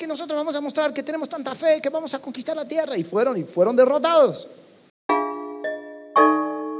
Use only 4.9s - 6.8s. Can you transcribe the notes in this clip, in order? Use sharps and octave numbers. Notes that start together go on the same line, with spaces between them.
D4 F4 G#4 E5 F5
D#5
D#4 A4 D5 E5 G#5 C#6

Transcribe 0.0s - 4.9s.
que nosotros vamos a mostrar que tenemos tanta fe que vamos a conquistar la tierra. Y fueron, y fueron derrotados.